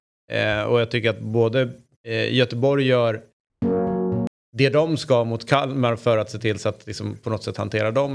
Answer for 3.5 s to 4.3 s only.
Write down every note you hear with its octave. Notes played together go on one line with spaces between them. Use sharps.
F#3 A#3 C#4
F#3
A#2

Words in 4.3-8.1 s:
det de ska mot Kalmar för att se till så att liksom på något sätt hantera dem.